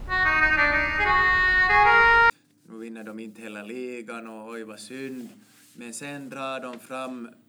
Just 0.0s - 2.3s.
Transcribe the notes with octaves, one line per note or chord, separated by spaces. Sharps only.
F#4
D#4
D#4
D#4
D4
D#4
G#4
F#4
G#4
A#4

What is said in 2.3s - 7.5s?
nu vinner de inte heller ligan och oj vad synd. Men sen drar de fram,